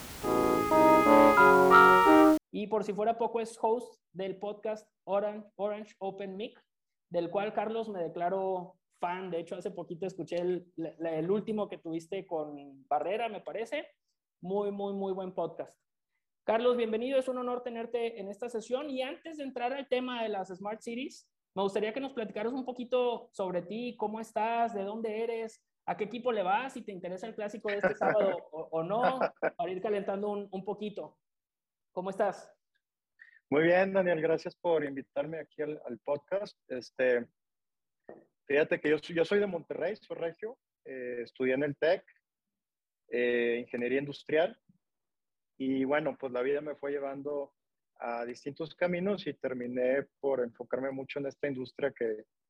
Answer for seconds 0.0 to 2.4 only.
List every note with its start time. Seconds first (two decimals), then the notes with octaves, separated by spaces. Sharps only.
0.24 A1 B2 G#4
0.71 C2 D#4 G#4
1.05 A2 D4
1.37 C#3 F#3 B5 F6
1.71 A#4 D6 E6 F6
2.06 D#4 G4